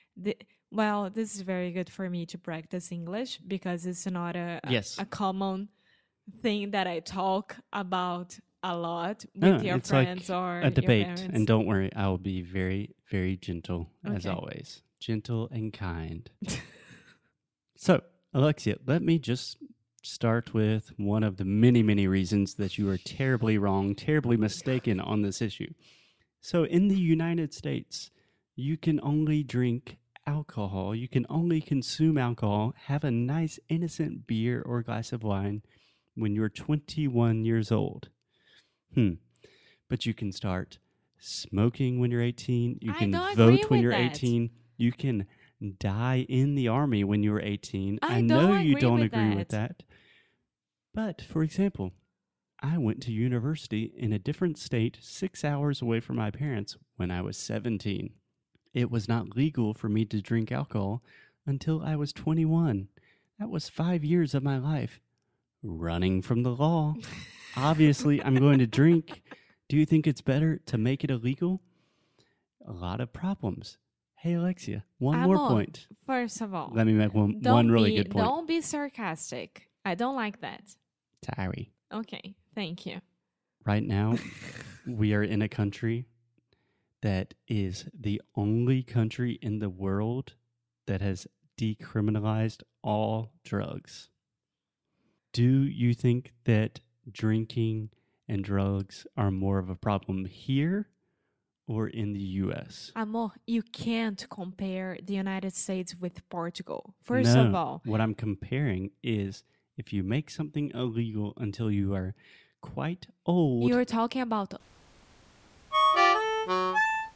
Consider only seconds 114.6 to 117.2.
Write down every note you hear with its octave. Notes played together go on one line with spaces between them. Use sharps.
D#5 C#6
F4 G4 D5
A4
F#3
A5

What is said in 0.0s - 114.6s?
the well this is very good for me to practice english because it's not a a- Yes. a, common thing that i talk about a lot with No, your it's like friends or a debate. And don't worry, I will be very, very gentle as always. Gentle and kind. so, Alexia, let me just start with one of the many, many reasons that you are terribly wrong, terribly mistaken on this issue. So, in the United States, you can only drink alcohol, you can only consume alcohol, have a nice, innocent beer or glass of wine when you're 21 years old. Hmm. But you can start smoking when you're 18. You I can vote when you're that. 18. You can die in the army when you're 18. I know you don't with agree with that. But for example, I went to university in a different state, six hours away from my parents when I was 17. It was not legal for me to drink alcohol until I was 21. That was five years of my life running from the law. Obviously, I'm going to drink. Do you think it's better to make it illegal? A lot of problems. Hey, Alexia, one more Amor, point. first of all Let me make one, one really be, good point. don't be sarcastic i don't like that Sorry. okay thank you Right now, we are in a country that is the only country in the world that has decriminalized all drugs. Do you think that drinking and drugs are more of a problem here or in the US? Amor, you can't compare the United States with Portugal. First of all, what I'm comparing is if you make something illegal until you are quite old, you're talking about